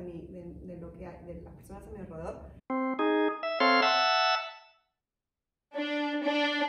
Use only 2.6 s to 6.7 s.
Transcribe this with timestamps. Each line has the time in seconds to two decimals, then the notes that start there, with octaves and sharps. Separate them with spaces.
2.70 C4
2.99 D#4 G#4
3.43 E5
3.60 C4 A4 C#5 F5 C6
3.82 E5 F#5 A5 E6
5.76 D4
6.23 D4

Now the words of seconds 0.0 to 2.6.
mi, de, lo que de las personas a mi alrededor